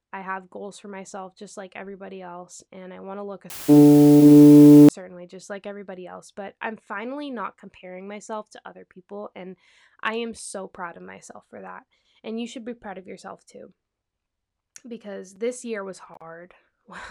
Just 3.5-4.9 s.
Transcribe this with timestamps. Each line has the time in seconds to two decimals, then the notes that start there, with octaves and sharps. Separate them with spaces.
3.69 D3
4.22 D3